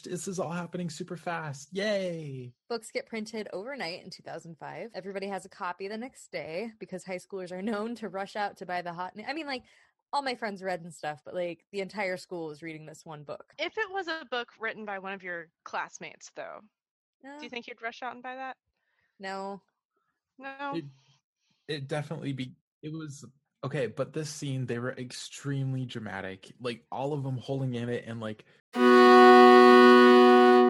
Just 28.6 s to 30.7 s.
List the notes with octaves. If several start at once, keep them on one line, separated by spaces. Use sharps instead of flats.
B3 F#4